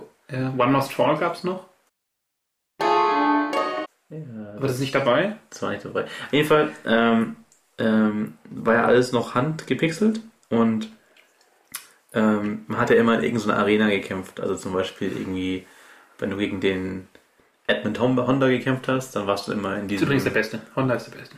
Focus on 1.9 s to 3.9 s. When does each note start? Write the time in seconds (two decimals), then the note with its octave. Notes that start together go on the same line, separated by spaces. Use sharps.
2.81 A3 F4 G#4
3.15 D4
3.53 F#4 C#5 D#5